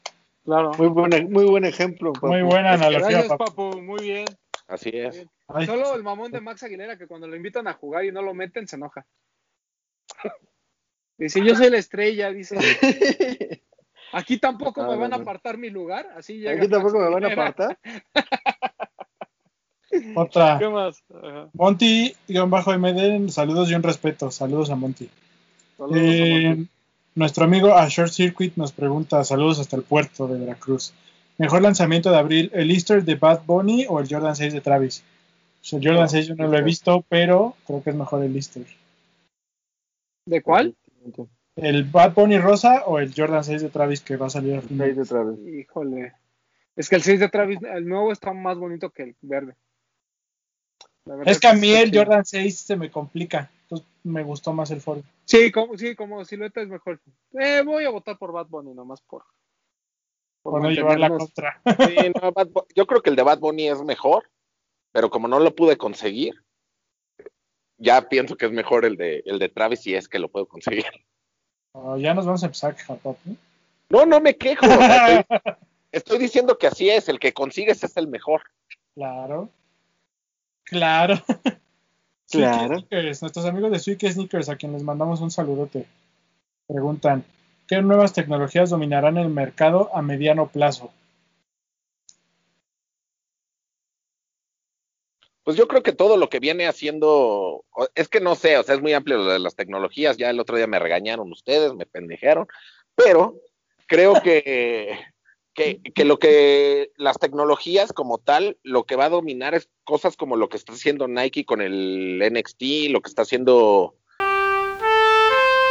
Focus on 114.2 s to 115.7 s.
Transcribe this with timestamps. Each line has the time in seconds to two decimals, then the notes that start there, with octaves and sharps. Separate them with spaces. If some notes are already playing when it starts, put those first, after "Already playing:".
Already playing: G4
114.82 A4
115.30 C5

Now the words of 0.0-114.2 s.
Claro. Muy buen, muy buen ejemplo, papu. Muy buena analogía, Gracias, papu. papu, muy bien. Así es. Ay, Solo el mamón de Max Aguilera que cuando lo invitan a jugar y no lo meten se enoja. Dice, yo soy la estrella, dice. Aquí tampoco No, me van a apartar mi lugar, así llega. Aquí tampoco Max me van a apartar. otra. ¿Qué más? Ajá. Monty-MD, saludos y un respeto. Saludos a Monty. Saludos, Eh, Monty. Nuestro amigo a Short Circuit nos pregunta, saludos hasta el puerto de Veracruz. ¿Mejor lanzamiento de abril, el Easter de Bad Bunny o el Jordan 6 de Travis? O sea, el Jordan No, 6 yo no lo he visto, pero creo que es mejor el Easter. ¿De cuál? ¿El Bad Bunny rosa o el Jordan 6 de Travis que va a salir al Seis final? de otra vez. Híjole. Es que el 6 de Travis, el nuevo está más bonito que el verde. Es que a mí el. Jordan 6 se me complica. Me gustó más el Ford. Sí, como, sí, como silueta es mejor. Eh, voy a votar por Bad Bunny nomás por. Por no llevar la contra. Sí, no, Bad Bu- yo creo que el de Bad Bunny es mejor, pero como no lo pude conseguir, ya pienso que es mejor el de, el de Travis si es que lo puedo conseguir. Oh, ya nos vamos a empezar a quejar. No, no me quejo. o sea, estoy, estoy diciendo que así es, el que consigues es el mejor. Claro. Claro. Claro. Sneakers, nuestros amigos de Sweet Sneakers, a quienes les mandamos un saludote, preguntan: ¿Qué nuevas tecnologías dominarán el mercado a mediano plazo? Pues yo creo que todo lo que viene haciendo, es que no sé, o sea, es muy amplio lo de las tecnologías, ya el otro día me regañaron ustedes, me pendejearon, pero creo que, que, que lo que las tecnologías como tal, lo que va a dominar es cosas como lo que está haciendo Nike con el NXT, lo que está haciendo